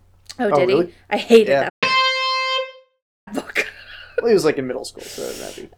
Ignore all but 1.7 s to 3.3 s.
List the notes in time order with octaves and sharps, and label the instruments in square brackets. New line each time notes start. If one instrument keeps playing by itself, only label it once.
[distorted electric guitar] C5